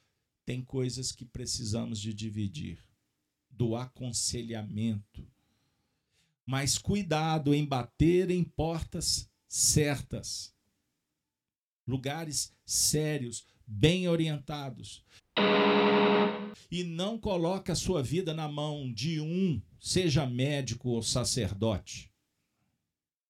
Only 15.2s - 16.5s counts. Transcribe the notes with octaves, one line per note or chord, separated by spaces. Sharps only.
G3 G#3 G#4 B4 D#5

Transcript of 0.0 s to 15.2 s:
Tem coisas que precisamos de dividir, do aconselhamento. Mas cuidado em bater em portas certas, lugares sérios, bem orientados,